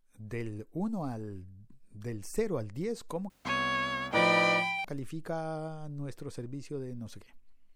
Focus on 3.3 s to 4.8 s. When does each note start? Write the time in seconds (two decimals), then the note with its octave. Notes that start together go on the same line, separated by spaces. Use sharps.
3.45 C2 B3 C#5 D#7
4.13 A2 F3 D#4 B4 D5 G5 B5